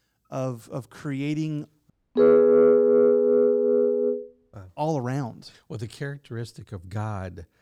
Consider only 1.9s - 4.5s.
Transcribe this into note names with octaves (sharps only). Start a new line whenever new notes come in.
B3 G#4 B4